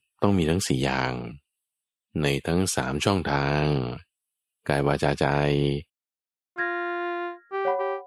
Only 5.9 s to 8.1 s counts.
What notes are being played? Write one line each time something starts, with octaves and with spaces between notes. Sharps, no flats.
F4 F6 G#6 A#6
G4
C#5 F#5 B5
G4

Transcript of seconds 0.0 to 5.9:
ต้องมีทั้งสี่อย่างในทั้งสามช่องทางกายวาจาใจ